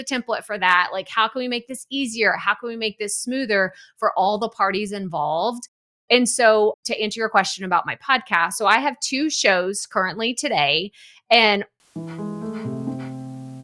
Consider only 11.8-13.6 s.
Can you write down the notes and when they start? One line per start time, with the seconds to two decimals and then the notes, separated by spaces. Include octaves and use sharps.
11.96 E3
12.18 G#3
12.41 A3
12.65 C3
12.87 C4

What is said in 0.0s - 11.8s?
template for that? Like, how can we make this easier? How can we make this smoother for all the parties involved? And so, to answer your question about my podcast, so I have two shows currently today. And